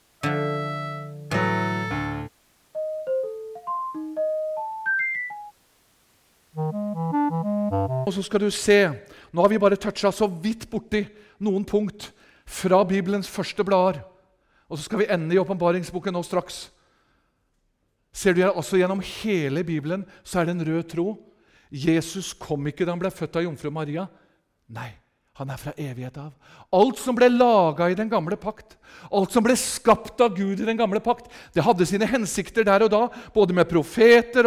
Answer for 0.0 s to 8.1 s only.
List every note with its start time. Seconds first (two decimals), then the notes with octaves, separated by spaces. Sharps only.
0.23 D3 F3 E5
1.31 A2 E3 F#3 A4
1.91 D2
2.75 D#5
3.07 C5
3.23 A4
3.55 F5
3.67 C6
3.94 D#4
4.17 D#5
4.57 A5
4.86 G6
4.99 C7
5.15 B6
5.30 G#5
6.55 D#3
6.72 G#3
6.94 E3
7.12 D4
7.30 E3
7.43 G#3
7.71 G2
7.88 C3